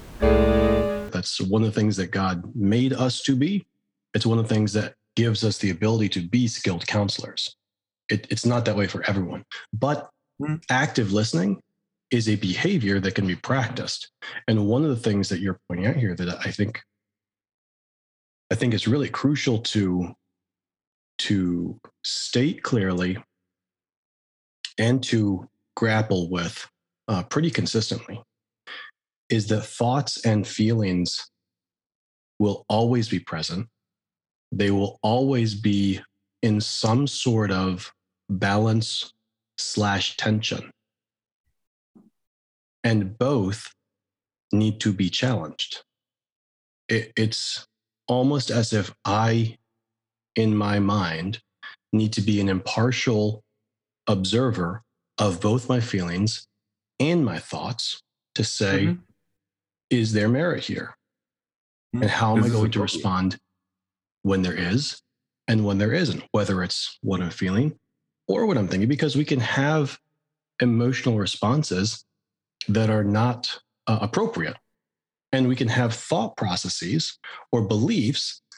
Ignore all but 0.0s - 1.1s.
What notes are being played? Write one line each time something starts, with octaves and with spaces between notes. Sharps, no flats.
C2 A2 G#3 D5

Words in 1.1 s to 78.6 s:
That's one of the things that God made us to be. It's one of the things that gives us the ability to be skilled counselors. It, it's not that way for everyone, but Mm. active listening is a behavior that can be practiced. And one of the things that you're pointing out here that I think I think is really crucial to to state clearly and to grapple with uh, pretty consistently is that thoughts and feelings will always be present. They will always be in some sort of balance slash tension. and both need to be challenged. It, it's almost as if I, in my mind, need to be an impartial observer of both my feelings and my thoughts to say, mm-hmm. is there merit here? And how am I going to respond when there is and when there isn't, whether it's what I'm feeling or what I'm thinking, because we can have emotional responses that are not uh, appropriate. And we can have thought processes or beliefs